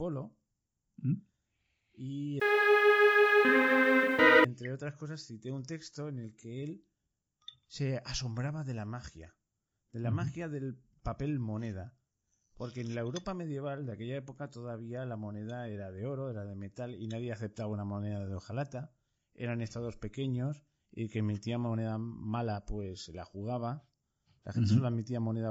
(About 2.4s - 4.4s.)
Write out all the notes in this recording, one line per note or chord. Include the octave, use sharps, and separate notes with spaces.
G#4
C4
D#4 A#4 B4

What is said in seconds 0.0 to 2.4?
Polo. ¿Mm? Y